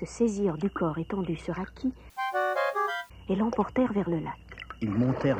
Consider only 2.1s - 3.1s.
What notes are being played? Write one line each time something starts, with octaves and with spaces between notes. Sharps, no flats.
G5 C6
F#4 D5 F#5
C5 C#5 D#5 F5 G#5 C6
G4 G#4
F5 B5 G6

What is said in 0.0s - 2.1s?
saisirent du corps étendu sur Aki